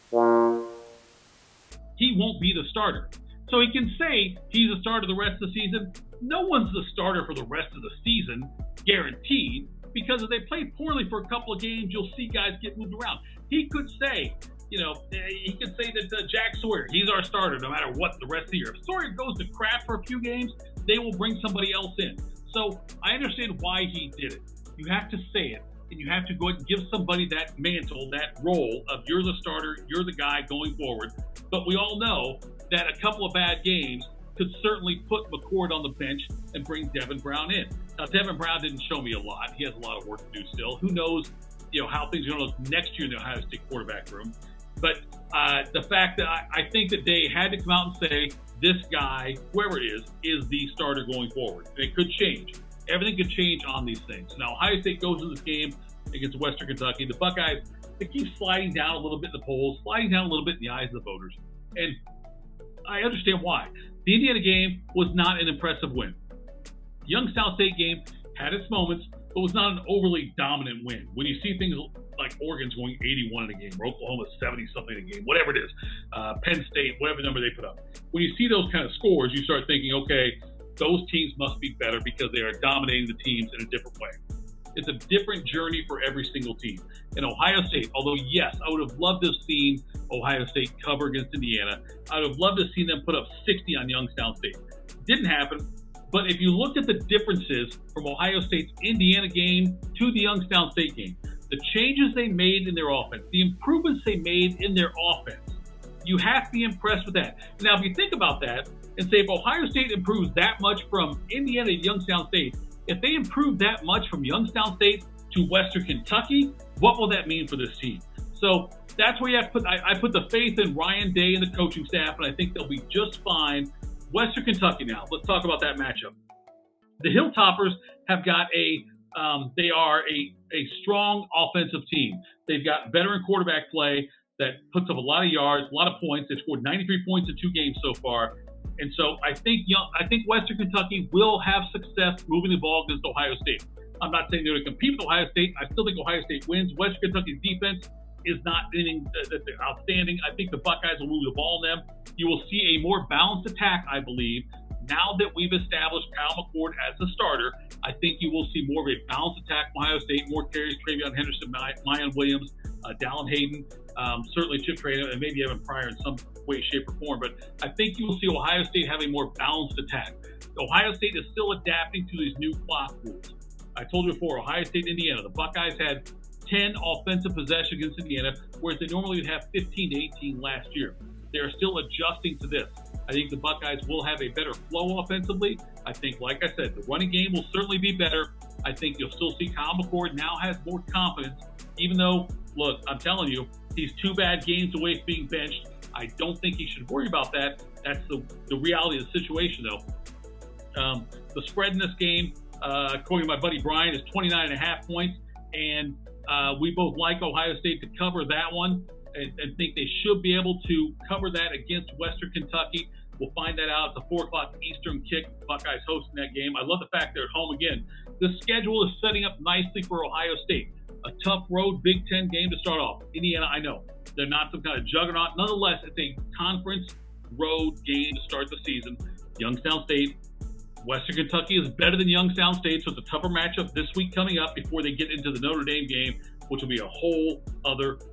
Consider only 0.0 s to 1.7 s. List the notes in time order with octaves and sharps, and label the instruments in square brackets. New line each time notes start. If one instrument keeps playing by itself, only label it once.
[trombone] A#2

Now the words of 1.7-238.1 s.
he won't be the starter. So he can say he's a starter the rest of the season. No one's the starter for the rest of the season, guaranteed, because if they play poorly for a couple of games, you'll see guys get moved around. He could say, you know, he could say that uh, Jack Sawyer, he's our starter no matter what the rest of the year. If Sawyer goes to crap for a few games, they will bring somebody else in. So I understand why he did it. You have to say it and you have to go and give somebody that mantle, that role of you're the starter, you're the guy going forward. But we all know that a couple of bad games could certainly put McCord on the bench and bring Devin Brown in. Now, Devin Brown didn't show me a lot. He has a lot of work to do still. Who knows, you know, how things are going to look next year in the Ohio State quarterback room. But uh, the fact that I, I think that they had to come out and say this guy, whoever it is, is the starter going forward. It could change everything could change on these things. Now, Ohio State goes to this game against Western Kentucky. The Buckeyes, they keep sliding down a little bit in the polls, sliding down a little bit in the eyes of the voters. And I understand why. The Indiana game was not an impressive win. The South State game had its moments, but was not an overly dominant win. When you see things like Oregon's going 81 in a game, or Oklahoma 70 something in a game, whatever it is, uh, Penn State, whatever number they put up, when you see those kind of scores, you start thinking, okay, those teams must be better because they are dominating the teams in a different way. It's a different journey for every single team. In Ohio State, although yes, I would have loved to have seen Ohio State cover against Indiana. I would have loved to have seen them put up 60 on Youngstown State. Didn't happen. But if you looked at the differences from Ohio State's Indiana game to the Youngstown State game, the changes they made in their offense, the improvements they made in their offense, You have to be impressed with that. Now, if you think about that and say if Ohio State improves that much from Indiana to Youngstown State, if they improve that much from Youngstown State to Western Kentucky, what will that mean for this team? So that's where you have to put. I, I put the faith in Ryan Day and the coaching staff, and I think they'll be just fine. Western Kentucky now. Let's talk about that matchup. The Hilltoppers have got a. Um, they are a, a strong offensive team. They've got veteran quarterback play that puts up a lot of yards, a lot of points. They've scored 93 points in two games so far. And so I think young, I think Western Kentucky will have success moving the ball against Ohio State. I'm not saying they're going to compete with Ohio State. I still think Ohio State wins. Western Kentucky's defense is not anything that they're outstanding. I think the Buckeyes will move the ball on them. You will see a more balanced attack, I believe. Now that we've established Kyle McCord as the starter, I think you will see more of a balanced attack Ohio State, more carries, TreVeyon Henderson, Miyan Williams, uh, Dallan Hayden, um, certainly Chip Trayanum, and maybe Evan Pryor in some way, shape, or form. But I think you will see Ohio State have a more balanced attack. Ohio State is still adapting to these new clock rules. I told you before, Ohio State, Indiana, the Buckeyes had 10 offensive possessions against Indiana, whereas they normally would have 15 to 18 last year. They are still adjusting to this. I think the Buckeyes will have a better flow offensively. I think, like I said, the running game will certainly be better. I think you'll still see Kyle McCord now has more confidence, even though, look, I'm telling you, he's two bad games away from being benched. I don't think he should worry about that. That's the, the reality of the situation, though. Um, the spread in this game, uh, according to my buddy Brian, is 29 and a half points. And uh, we both like Ohio State to cover that one and, and, think they should be able to cover that against Western Kentucky. We'll find that out. It's a 4 o'clock Eastern kick. Buckeyes hosting that game. I love the fact they're at home again. The schedule is setting up nicely for Ohio State. A tough road Big Ten game to start off. Indiana, I know. They're not some kind of juggernaut. Nonetheless, it's a conference road game to start the season. Youngstown State Western Kentucky is better than Youngstown State, so it's a tougher matchup this week coming up before they get into the Notre Dame game, which will be a whole other